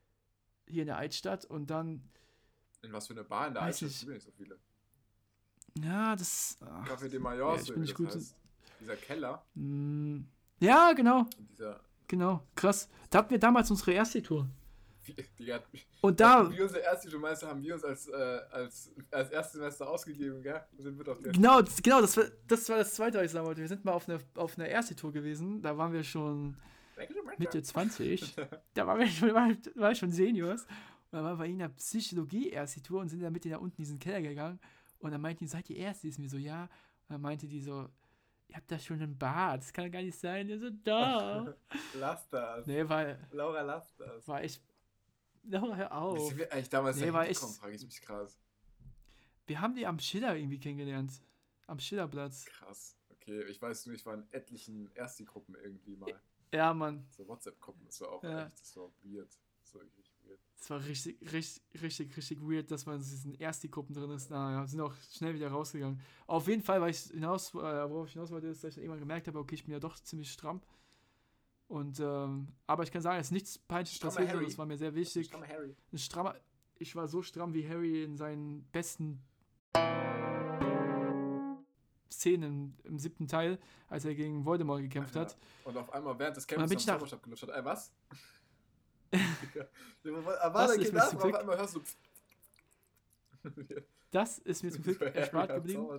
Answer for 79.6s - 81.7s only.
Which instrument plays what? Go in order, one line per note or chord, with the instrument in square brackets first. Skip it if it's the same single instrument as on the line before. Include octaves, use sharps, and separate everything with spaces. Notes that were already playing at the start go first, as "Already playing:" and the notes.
[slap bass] A#2 [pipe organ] D#3 C4 [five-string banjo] E3
[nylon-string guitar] C#3 G3 [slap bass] C#4